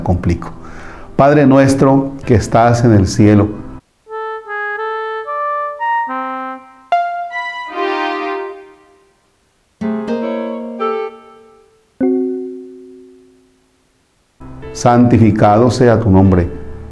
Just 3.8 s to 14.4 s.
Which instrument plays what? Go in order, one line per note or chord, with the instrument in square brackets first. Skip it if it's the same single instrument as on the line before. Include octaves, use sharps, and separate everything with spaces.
[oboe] A4
G#4
A4
D5
A#5
C4
[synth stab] F5
[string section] B5
D#4 F4 G4
[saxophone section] C3 G#4 [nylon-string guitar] A3
[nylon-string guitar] A#3 C5 D#5
[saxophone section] E4 C#5
G4 A4
[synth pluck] C4 F#4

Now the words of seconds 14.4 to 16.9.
santificado sea tu nombre